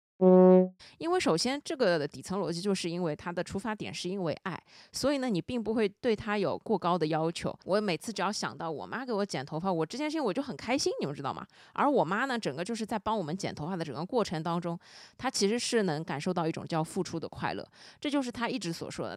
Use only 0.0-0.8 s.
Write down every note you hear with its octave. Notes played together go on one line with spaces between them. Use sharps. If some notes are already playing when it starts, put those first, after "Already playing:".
F#3